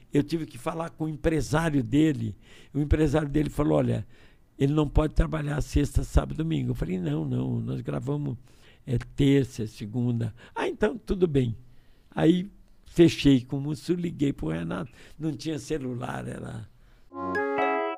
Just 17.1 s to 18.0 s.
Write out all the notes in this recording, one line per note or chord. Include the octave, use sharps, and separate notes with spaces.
F#2 C#4 F4
C#4 G#4 G#6
E4 C#5 E5 F#5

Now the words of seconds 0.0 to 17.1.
eu tive que falar com o empresário dele. O empresário dele falou: olha, ele não pode trabalhar sexta, sábado, domingo. Eu falei: não, não, nós gravamos é, terça, segunda. Ah, então tudo bem. Aí fechei com o Mussu, liguei para o Renato. Não tinha celular, era.